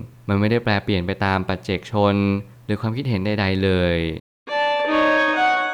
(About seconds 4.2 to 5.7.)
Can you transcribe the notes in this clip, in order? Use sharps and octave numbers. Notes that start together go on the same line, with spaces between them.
D5 A5
D#4 C#5
F#5